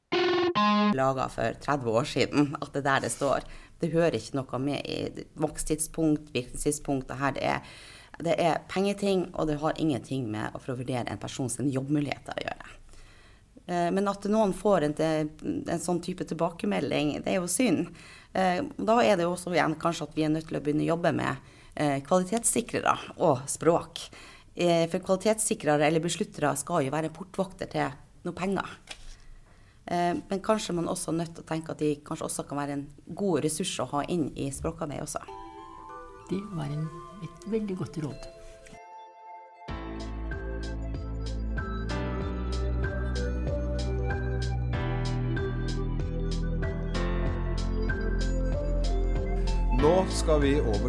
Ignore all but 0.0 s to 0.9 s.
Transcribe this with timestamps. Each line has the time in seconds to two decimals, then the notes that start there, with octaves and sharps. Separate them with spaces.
0.13 F4 F#4
0.57 G#3 C6